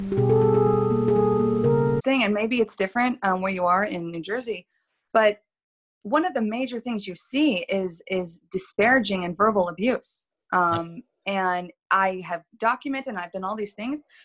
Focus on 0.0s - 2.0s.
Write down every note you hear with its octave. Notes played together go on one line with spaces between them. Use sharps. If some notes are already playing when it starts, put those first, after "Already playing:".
Already playing: G3
G4
B2 G#4
A4
G3 G#4
G#4
G3
A#3
G#4
G3 A4
A#3
C#3 A#4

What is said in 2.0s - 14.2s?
thing, and maybe it's different um, where you are in New Jersey, but one of the major things you see is is disparaging and verbal abuse. Um, and I have documented, and I've done all these things,